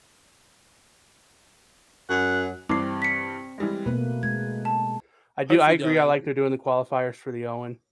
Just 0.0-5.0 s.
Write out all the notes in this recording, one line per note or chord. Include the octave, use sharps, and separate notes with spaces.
F#2 F#5
G2 E3 G3 C4 D6 C7
B6 C#7
E3 G3 G#3
B2 A3 A#3 B4
G#3 G#6
A5